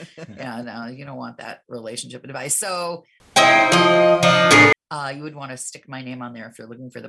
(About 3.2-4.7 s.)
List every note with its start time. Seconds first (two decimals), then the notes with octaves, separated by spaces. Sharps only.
3.36 D#4 E4 C5 G5
3.72 F3 D#5
4.23 F3 D4 D#4
4.51 A2 D4 G#4 A#4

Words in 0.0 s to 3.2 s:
yeah, no, you don't want that relationship advice. So